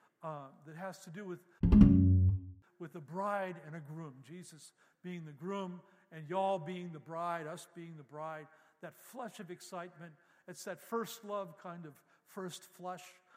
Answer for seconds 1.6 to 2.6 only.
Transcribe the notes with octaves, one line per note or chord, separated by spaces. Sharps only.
F3
G#3
F#2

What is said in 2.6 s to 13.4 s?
with a bride and a groom. Jesus being the groom and y'all being the bride, us being the bride. That flush of excitement. It's that first love kind of first flush.